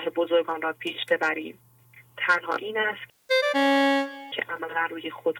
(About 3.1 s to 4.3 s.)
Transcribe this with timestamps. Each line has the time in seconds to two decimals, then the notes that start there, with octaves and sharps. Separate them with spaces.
3.30 C5
3.42 D5
3.54 C#4